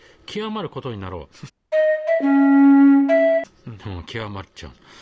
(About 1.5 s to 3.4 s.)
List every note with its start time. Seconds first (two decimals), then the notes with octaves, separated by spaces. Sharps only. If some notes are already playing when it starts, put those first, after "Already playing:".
1.72 D#5
2.07 E5
2.22 C#4
3.09 E5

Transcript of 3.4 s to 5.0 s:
う。うん、極まっちゃ